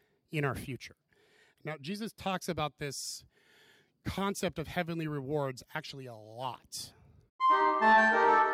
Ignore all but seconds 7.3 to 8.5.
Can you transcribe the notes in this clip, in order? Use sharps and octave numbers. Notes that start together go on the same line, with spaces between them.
C6
D#4 G4
A3 A5
G5
D#4 G4 A#4
A4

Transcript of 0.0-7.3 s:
in our future. Now, Jesus talks about this concept of heavenly rewards actually a lot.